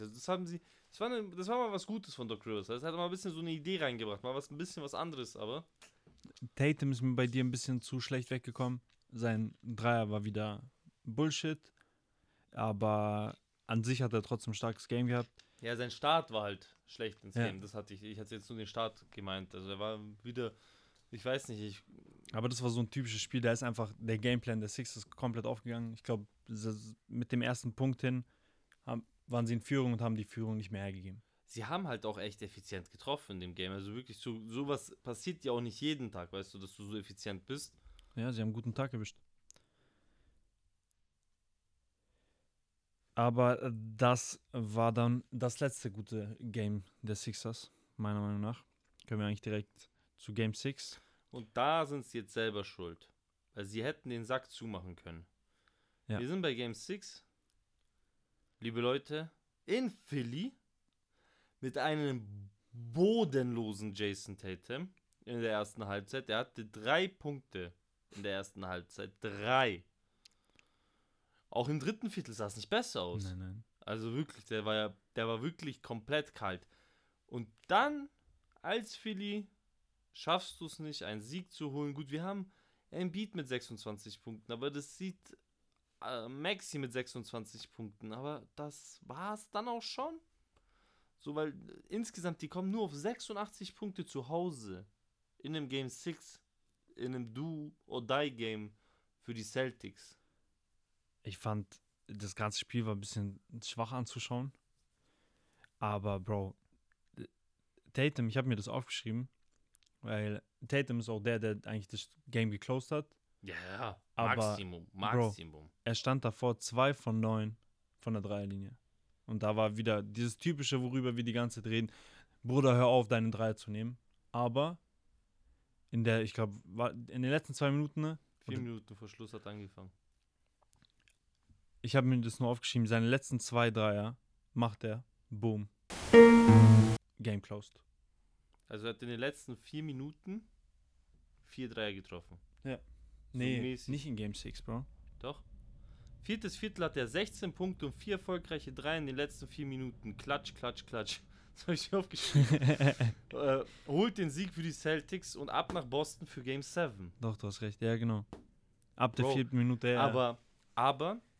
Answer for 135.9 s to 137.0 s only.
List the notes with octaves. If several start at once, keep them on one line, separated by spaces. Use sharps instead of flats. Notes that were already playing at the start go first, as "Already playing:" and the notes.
A#3 A#4
A2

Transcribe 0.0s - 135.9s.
Also das haben sie, das war, eine, das war mal was Gutes von Doc Rivers. Das hat mal ein bisschen so eine Idee reingebracht, mal was ein bisschen was anderes, aber. Tatum ist mir bei dir ein bisschen zu schlecht weggekommen. Sein Dreier war wieder Bullshit, aber an sich hat er trotzdem ein starkes Game gehabt. Ja, sein Start war halt schlecht ins ja. Game. Das hatte ich, ich hatte jetzt nur den Start gemeint. Also er war wieder, ich weiß nicht, ich. Aber das war so ein typisches Spiel, da ist einfach der Gameplan der Sixers komplett aufgegangen. Ich glaube, mit dem ersten Punkt hin haben, waren sie in Führung und haben die Führung nicht mehr hergegeben. Sie haben halt auch echt effizient getroffen in dem Game. Also wirklich, so, sowas passiert ja auch nicht jeden Tag, weißt du, dass du so effizient bist. Ja, sie haben einen guten Tag erwischt. Aber äh, das war dann das letzte gute Game der Sixers, meiner Meinung nach. Können wir eigentlich direkt zu Game 6. Und da sind sie jetzt selber schuld. Weil sie hätten den Sack zumachen können. Ja. Wir sind bei Game 6. Liebe Leute, in Philly mit einem bodenlosen Jason Tatum in der ersten Halbzeit. Der hatte drei Punkte in der ersten Halbzeit. Drei. Auch im dritten Viertel sah es nicht besser aus. Nein, nein. Also wirklich, der war ja, der war wirklich komplett kalt. Und dann, als Philly, schaffst du es nicht, einen Sieg zu holen. Gut, wir haben Beat mit 26 Punkten, aber das sieht äh, Maxi mit 26 Punkten. Aber das war es dann auch schon. So, weil äh, insgesamt, die kommen nur auf 86 Punkte zu Hause. In einem Game 6. In einem Do-or-Die-Game für die Celtics ich fand, das ganze Spiel war ein bisschen schwach anzuschauen. Aber, Bro, Tatum, ich habe mir das aufgeschrieben, weil Tatum ist auch der, der eigentlich das Game geclosed hat. Ja, aber, Maximum, Maximum. Bro, er stand davor zwei von neun von der Dreierlinie. Und da war wieder dieses typische, worüber wir die ganze Zeit reden. Bruder, hör auf, deinen Dreier zu nehmen. Aber in der, ich glaube, in den letzten zwei Minuten. Ne? Vier Minuten vor Schluss hat angefangen ich habe mir das nur aufgeschrieben, seine letzten zwei Dreier macht er, boom,